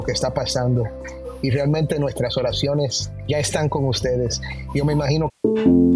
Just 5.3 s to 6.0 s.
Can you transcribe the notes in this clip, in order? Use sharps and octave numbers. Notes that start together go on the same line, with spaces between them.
A3
F2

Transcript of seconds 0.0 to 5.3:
que está pasando. Y realmente nuestras oraciones ya están con ustedes. Yo me imagino